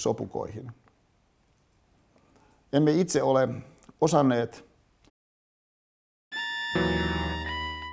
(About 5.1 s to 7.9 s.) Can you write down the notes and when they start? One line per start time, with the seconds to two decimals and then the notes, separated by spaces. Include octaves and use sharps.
6.32 A#5 A6
6.75 D#2 A#2 E3 F#3
7.46 B5 A#6